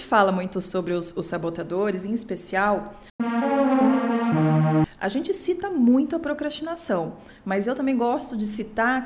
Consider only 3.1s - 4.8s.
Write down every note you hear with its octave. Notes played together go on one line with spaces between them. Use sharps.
A#3
C#4
C4
A3
A#3
A#3
D#3